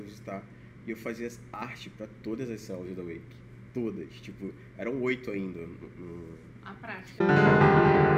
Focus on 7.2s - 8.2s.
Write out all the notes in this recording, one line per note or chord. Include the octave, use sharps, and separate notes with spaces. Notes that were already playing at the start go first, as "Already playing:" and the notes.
Already playing: F3 G3
D3
G#3
F1
D#2 G4
F3
G4
D3